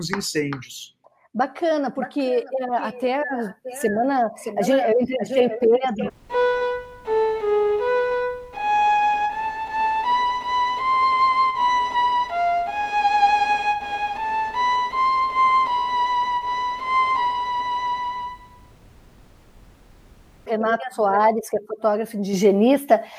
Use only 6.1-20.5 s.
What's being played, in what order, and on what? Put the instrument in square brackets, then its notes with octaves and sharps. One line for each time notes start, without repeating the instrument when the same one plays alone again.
[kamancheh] B4
A4
G#4
B4
G#5
A5
A5
B5
B5
C6
B5
B5
F5
G#5
G#5
A5
B5
C6
C6
B5
B5
C6
B5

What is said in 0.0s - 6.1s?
os incêndios. Bacana, porque Bacana, é, até semana, a gente, eu entrevistei Pedro,